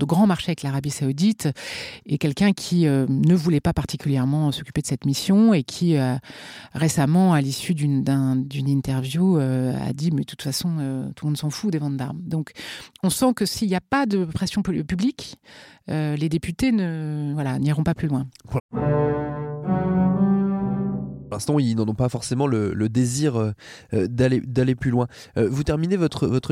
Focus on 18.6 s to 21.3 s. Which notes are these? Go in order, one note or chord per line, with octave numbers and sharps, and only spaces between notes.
C#2 B2 D3
E2 C#3 F#3
G3
C#2 B2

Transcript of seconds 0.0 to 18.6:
grands marchés avec l'Arabie Saoudite, et quelqu'un qui ne voulait pas particulièrement s'occuper de cette mission et qui récemment, à l'issue d'une interview, euh, a dit mais de toute façon, euh, tout le monde s'en fout des ventes d'armes. Donc, on sent que s'il n'y a pas de pression publique, euh, les députés ne voilà n'iront pas plus loin. Pour